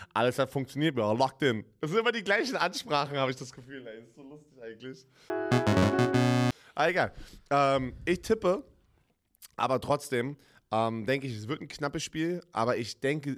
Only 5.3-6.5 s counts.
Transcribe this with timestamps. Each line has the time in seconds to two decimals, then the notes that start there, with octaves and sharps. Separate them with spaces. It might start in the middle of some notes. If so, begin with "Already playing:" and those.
Already playing: E4 F#4 G#4
5.51 B2 E4 G#4
5.67 G#2
5.72 C#4 F#4
5.77 F#2
5.83 G#2
5.92 C#4 F#4
5.98 B2
6.13 B2 C#4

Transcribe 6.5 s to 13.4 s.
Aber egal. Ähm, ich tippe aber trotzdem ähm, denke ich, es wird ein knappes Spiel. Aber ich denke,